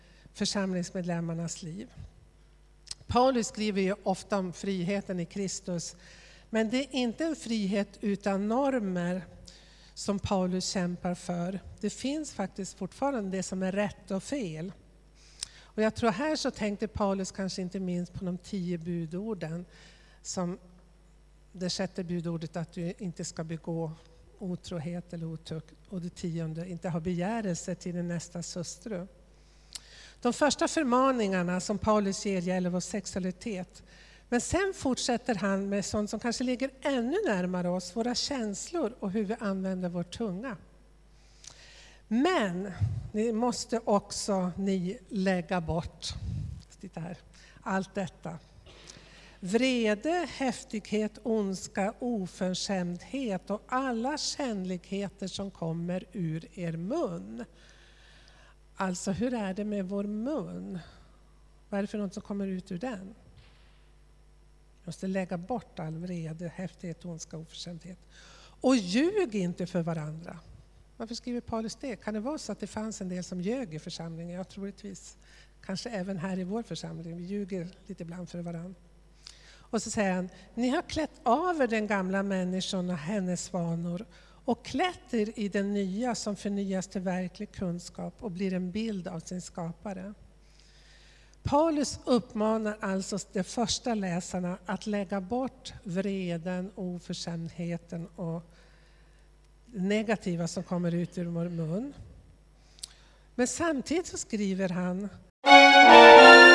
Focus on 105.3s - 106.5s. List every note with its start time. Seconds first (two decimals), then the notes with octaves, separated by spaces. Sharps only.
105.48 C#4 F#5 G#5
105.86 A#3 E4 A#4 D5 F#5 A5
106.18 C4 F4 F6 A6